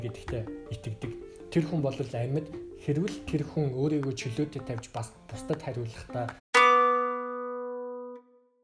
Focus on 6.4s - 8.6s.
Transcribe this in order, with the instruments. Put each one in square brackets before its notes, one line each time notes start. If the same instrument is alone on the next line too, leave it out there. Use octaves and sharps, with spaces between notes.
[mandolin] B3 D6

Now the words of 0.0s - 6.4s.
гэдэгтээ итгэдэг. Тэр хүн бол амьд хэрвэл тэр хүн өөрийгөө чөлөөтэй тавьж бас бусдад хариулахдаа